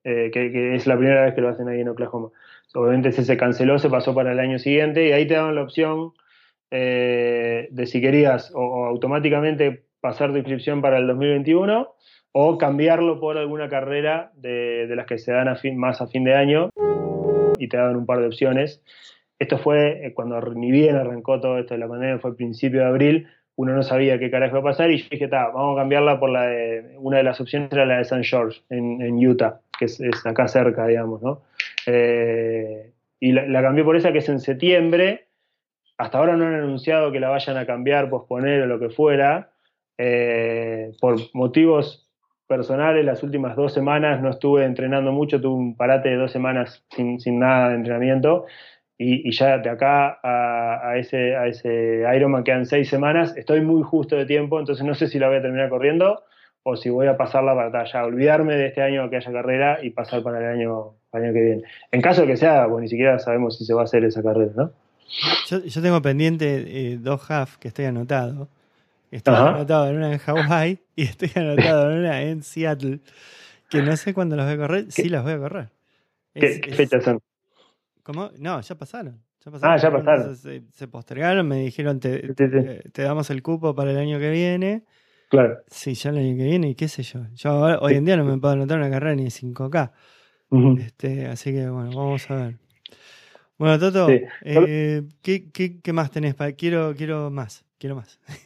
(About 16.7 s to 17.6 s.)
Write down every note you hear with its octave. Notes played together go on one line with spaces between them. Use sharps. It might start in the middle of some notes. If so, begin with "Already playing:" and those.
F2 D#3 G3 G#4
G#4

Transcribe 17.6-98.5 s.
y te daban un par de opciones. Esto fue eh, cuando ni bien arrancó todo esto de la pandemia, fue el principio de abril, uno no sabía qué carajo iba a pasar y yo dije, vamos a cambiarla por la de, una de las opciones era la de St. George, en, Utah, que es, acá cerca, digamos, ¿no? Eh, y la, cambié por esa que es en septiembre, hasta ahora no han anunciado que la vayan a cambiar, posponer o lo que fuera, eh, por motivos personales, las últimas dos semanas no estuve entrenando mucho, tuve un parate de dos semanas sin, sin nada de entrenamiento, y, ya de acá a, ese, a ese Ironman quedan seis semanas, estoy muy justo de tiempo, entonces no sé si la voy a terminar corriendo o si voy a pasarla para allá, olvidarme de este año que haya carrera y pasar para el año, para el año que viene. En caso de que sea, pues ni siquiera sabemos si se va a hacer esa carrera, ¿no? Yo, tengo pendiente eh, dos half que estoy anotado. Estoy anotado en una en Hawái y estoy anotado en una en Seattle. Que no sé cuándo las voy a correr. Sí, las voy a correr. ¿Qué, fechas son? ¿Cómo? No, ya pasaron. Ah, ya pasaron. se, postergaron, me dijeron, te, te, damos el cupo para el año que viene. Claro. Sí, ya el año que viene, y qué sé yo. Yo hoy en día no me puedo anotar una carrera ni de 5K. este, así que bueno, vamos a ver. Bueno, Toto, eh, ¿qué, qué, qué, más tenés? Para, quiero, quiero más, quiero más